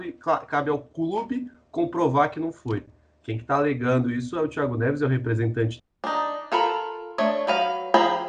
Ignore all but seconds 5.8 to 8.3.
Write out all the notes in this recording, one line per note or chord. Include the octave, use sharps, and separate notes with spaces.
D4 D#4
F4 A4 A#4 B5
A3 D4 C#5
F#3 B4 F5
F3 G#4 G5 A#5 B5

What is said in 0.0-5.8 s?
e cabe ao clube comprovar que não foi. Quem está alegando isso é o Thiago Neves, é o representante